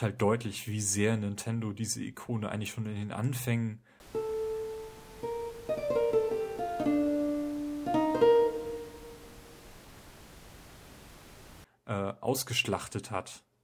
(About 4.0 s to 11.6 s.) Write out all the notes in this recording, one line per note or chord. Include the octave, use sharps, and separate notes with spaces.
A4
A#4
D#5
D5
C5
A#4
A4
G4
F4
D#4
D4
F4
D#4
C5
A#4